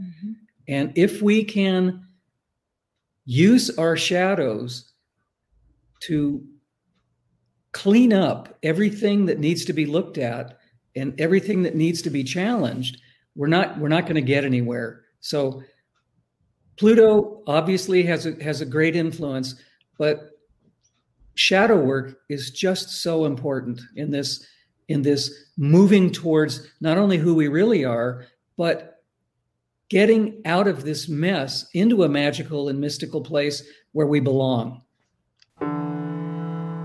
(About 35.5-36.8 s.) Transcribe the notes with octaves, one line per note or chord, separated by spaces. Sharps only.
D3 E3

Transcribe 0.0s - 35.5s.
Mhm. And if we can use our shadows to clean up everything that needs to be looked at and everything that needs to be challenged, we're not we're not going to get anywhere. So Pluto obviously has a has a great influence, but shadow work is just so important in this in this moving towards not only who we really are, but getting out of this mess into a magical and mystical place where we belong.